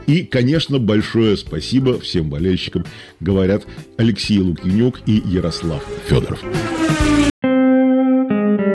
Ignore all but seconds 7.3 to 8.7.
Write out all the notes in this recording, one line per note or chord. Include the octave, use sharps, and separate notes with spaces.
C4
G#3
G3